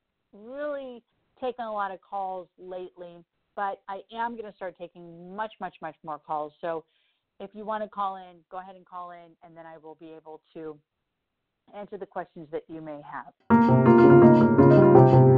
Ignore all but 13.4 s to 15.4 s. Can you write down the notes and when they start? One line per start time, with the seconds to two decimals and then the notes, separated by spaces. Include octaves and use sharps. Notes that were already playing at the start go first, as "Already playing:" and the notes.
13.50 A#3
13.68 C3
13.86 A#3 F4
13.98 F4
14.04 C#3
14.10 F4
14.22 A#3 D#4
14.41 A#3
14.58 C#3 F4
14.70 D#4
14.77 G3
14.82 F4
14.95 C3 G4
15.13 C3